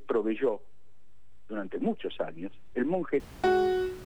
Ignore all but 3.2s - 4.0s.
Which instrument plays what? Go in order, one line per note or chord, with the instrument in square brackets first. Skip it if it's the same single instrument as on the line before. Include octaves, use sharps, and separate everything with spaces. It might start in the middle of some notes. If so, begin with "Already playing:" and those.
[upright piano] G#3 F#4